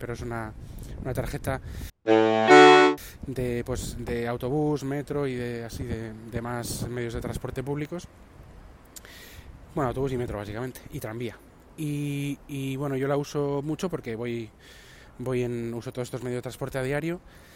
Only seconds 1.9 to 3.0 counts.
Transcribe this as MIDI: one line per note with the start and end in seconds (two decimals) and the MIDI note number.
2.07 2.48 45
2.48 2.87 50
2.48 2.87 66